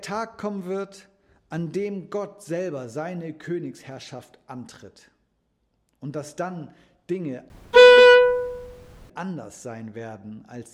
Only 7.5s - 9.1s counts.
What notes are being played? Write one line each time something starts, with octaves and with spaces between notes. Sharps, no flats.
B4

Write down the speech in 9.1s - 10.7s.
anders sein werden, als